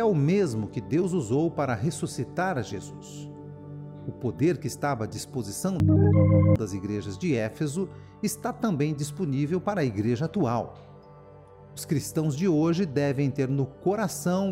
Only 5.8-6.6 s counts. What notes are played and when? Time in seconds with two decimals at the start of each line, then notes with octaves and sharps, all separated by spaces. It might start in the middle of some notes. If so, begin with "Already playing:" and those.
Already playing: G2 D#3
5.88 D#4
5.96 G4
6.04 G#4
6.13 C5